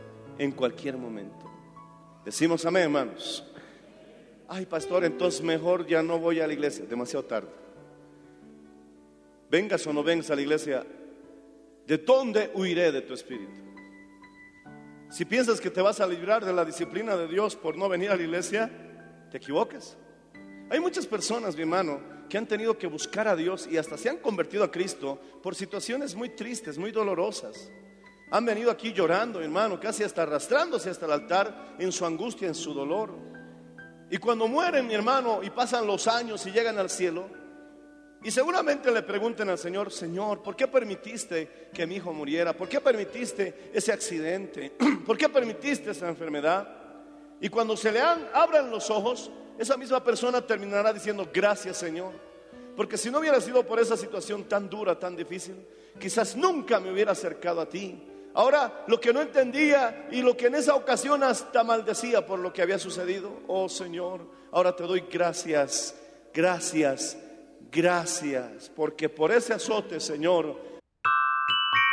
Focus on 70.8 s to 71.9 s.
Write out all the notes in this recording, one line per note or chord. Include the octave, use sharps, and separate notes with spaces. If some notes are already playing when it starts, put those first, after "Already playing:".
C6 D6 E6 F#6 G6 E7
E7 F#7
C#6 G6 A#6 C#7 D7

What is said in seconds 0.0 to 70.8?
en cualquier momento. Decimos amén, hermanos. Ay, pastor, entonces mejor ya no voy a la iglesia, demasiado tarde. Vengas o no vengas a la iglesia, ¿de dónde huiré de tu espíritu? Si piensas que te vas a librar de la disciplina de Dios por no venir a la iglesia, te equivocas. Hay muchas personas, mi hermano, que han tenido que buscar a Dios y hasta se han convertido a Cristo por situaciones muy tristes, muy dolorosas. Han venido aquí llorando, hermano, casi hasta arrastrándose hasta el altar en su angustia, en su dolor. Y cuando mueren, mi hermano, y pasan los años y llegan al cielo, y seguramente le pregunten al Señor, Señor, ¿por qué permitiste que mi hijo muriera? ¿Por qué permitiste ese accidente? ¿Por qué permitiste esa enfermedad? Y cuando se le han, abran los ojos, esa misma persona terminará diciendo, gracias Señor. Porque si no hubiera sido por esa situación tan dura, tan difícil, quizás nunca me hubiera acercado a ti. Ahora, lo que no entendía y lo que en esa ocasión hasta maldecía por lo que había sucedido, oh Señor, ahora te doy gracias, gracias, gracias, porque por ese azote, Señor,